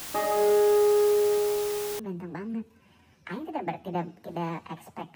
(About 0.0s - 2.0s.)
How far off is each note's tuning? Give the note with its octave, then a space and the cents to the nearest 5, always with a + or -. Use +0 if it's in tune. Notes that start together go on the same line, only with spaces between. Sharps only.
G#4 +0 D#5 +0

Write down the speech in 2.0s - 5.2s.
ganteng banget. Aing tidak ber, tidak tidak expect